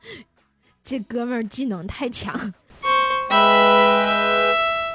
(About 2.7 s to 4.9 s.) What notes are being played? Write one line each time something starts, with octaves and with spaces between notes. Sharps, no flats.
C5 C#6
G#3 B4 E5 G5 B5
E5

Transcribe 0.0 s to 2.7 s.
这哥们儿技能太强，